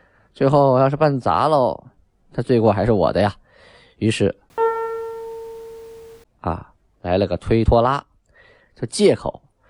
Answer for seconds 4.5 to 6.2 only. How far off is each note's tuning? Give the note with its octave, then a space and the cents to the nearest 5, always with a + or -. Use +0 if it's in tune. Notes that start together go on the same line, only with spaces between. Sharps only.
A#4 -45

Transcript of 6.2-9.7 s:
啊，来了个推拖拉，就借口